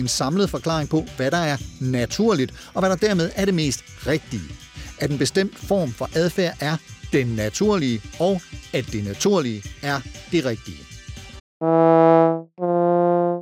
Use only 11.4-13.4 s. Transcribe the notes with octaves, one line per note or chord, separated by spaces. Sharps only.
E3
F3